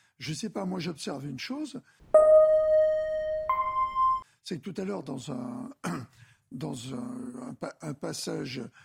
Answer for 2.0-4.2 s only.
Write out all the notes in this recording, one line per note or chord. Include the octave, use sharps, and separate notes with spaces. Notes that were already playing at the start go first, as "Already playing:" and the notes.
D#5
C6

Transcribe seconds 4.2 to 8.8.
c'est que tout à l'heure, dans un, dans un, un, passage